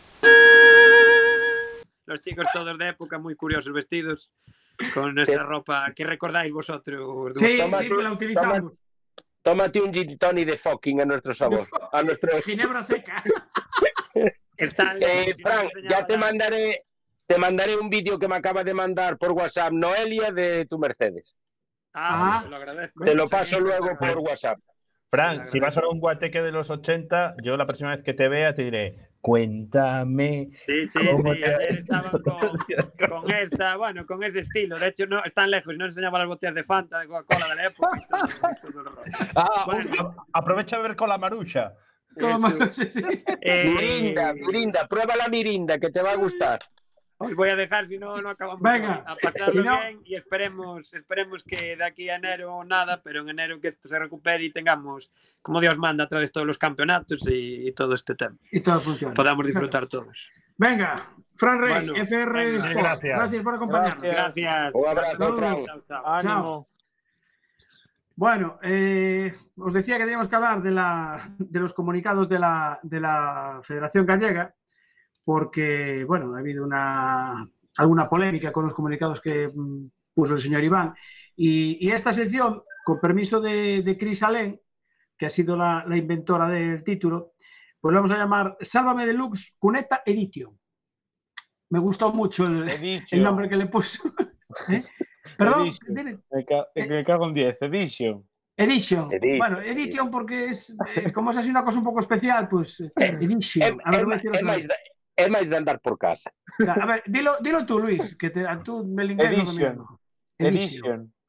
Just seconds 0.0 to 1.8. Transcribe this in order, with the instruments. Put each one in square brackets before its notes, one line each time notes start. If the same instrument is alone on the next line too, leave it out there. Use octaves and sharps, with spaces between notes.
[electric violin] A#4 G#6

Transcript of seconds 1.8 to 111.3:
los chicos todos de época, muy curiosos vestidos, con esa ropa que recordáis vosotros. Sí, sí, que la utilizamos. Tómate un gin tonic de fucking a nuestro sabor. A nuestro Ginebra seca. Están Eh, Frank, ya te mandaré, te mandaré un vídeo que me acaba de mandar por WhatsApp Noelia de tu Mercedes. Ah, Ah. te lo agradezco. Te lo paso sí, luego por WhatsApp. Fran, Sí, si vas a un guateque de los 80, yo la próxima vez que te vea te diré, cuéntame. Sí, sí, ¿Cómo sí. te- Ayer estaban con, con esta, bueno, con ese estilo. De hecho, no están lejos. No enseñaba las botellas de Fanta, de Coca-Cola de la época. Ah, Bueno. a- aprovecha de ver con la marucha. Eh, Mirinda, Mirinda, prueba la Mirinda que te va a gustar. Os voy a dejar, si no, no acabamos Venga. a pasarlo Si no- bien y esperemos, esperemos que de aquí a enero nada, pero en enero que esto se recupere y tengamos, como Dios manda, a través de todos los campeonatos y, y todo este tema. Y todo funciona. Podamos disfrutar todos. Venga, Fran Rey, Bueno, FR venga, Sport. gracias. Gracias por acompañarnos. Gracias. Gracias. Un abrazo. Fran. Chao, chao. Ánimo. Bueno, eh, os decía que teníamos que hablar de, la, de los comunicados de la, de la Federación Gallega, porque, bueno, ha habido una, alguna polémica con los comunicados que mm, puso el señor Iván. Y, y esta sección, con permiso de, de Cris Alén, que ha sido la, la inventora del título, pues lo vamos a llamar Sálvame Deluxe Cuneta Edition. Me gustó mucho el nombre que le puso. ¿Eh? Perdón, edition. Me, ca eh. me, cago en 10, Edition. Edition. edition. Bueno, Edition porque es eh, como es así una cosa un poco especial, pues eh, Edition. A ver, é, é, máis, é máis de andar por casa. A ver, dilo, dilo tú, Luis, que te, a tú me lingues edition. edition.